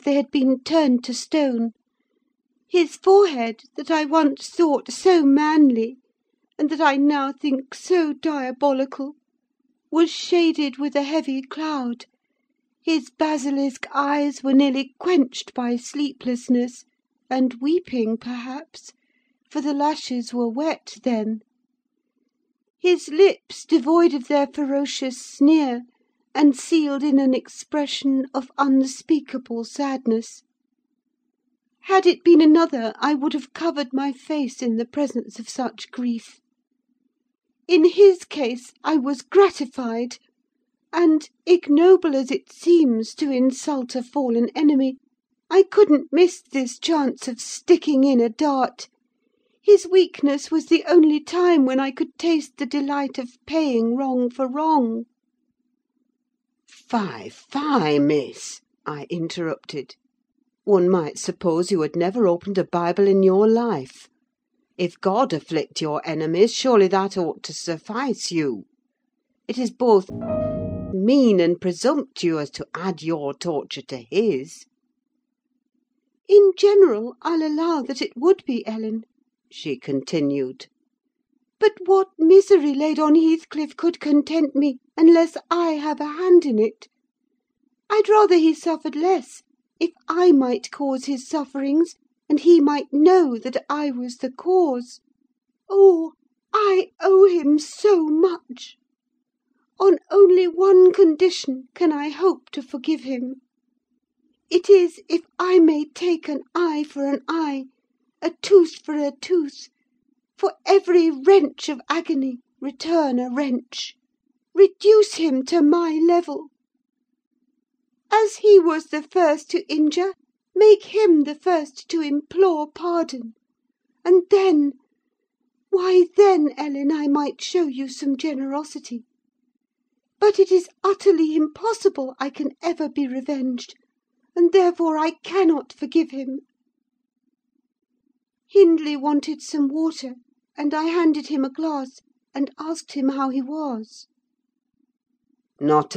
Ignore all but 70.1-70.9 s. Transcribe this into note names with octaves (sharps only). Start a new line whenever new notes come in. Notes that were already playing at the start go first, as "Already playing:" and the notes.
Already playing: A#1
E5
G#1 D#5
F#2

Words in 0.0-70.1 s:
they had been turned to stone. His forehead, that I once thought so manly, and that I now think so diabolical, was shaded with a heavy cloud; his basilisk eyes were nearly quenched by sleeplessness, and weeping, perhaps, for the lashes were wet then. His lips devoid of their ferocious sneer, and sealed in an expression of unspeakable sadness. Had it been another, I would have covered my face in the presence of such grief. In his case I was gratified; and, ignoble as it seems to insult a fallen enemy, I couldn't miss this chance of sticking in a dart: his weakness was the only time when I could taste the delight of paying wrong for wrong. "Fie, fie, Miss!" I interrupted. "One might suppose you had never opened a Bible in your life. If God afflict your enemies, surely that ought to suffice you. It is both